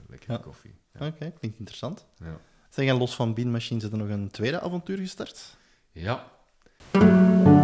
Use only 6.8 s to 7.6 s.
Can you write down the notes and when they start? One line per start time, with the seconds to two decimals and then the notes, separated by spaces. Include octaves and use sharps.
6.95 G3
7.01 F#3 A3
7.46 D3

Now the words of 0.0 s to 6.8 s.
lekkere Ja. koffie. Ja. Oké, klinkt interessant. Ja. Zeg, en los van Bean Machine zit er nog een tweede avontuur gestart? ja.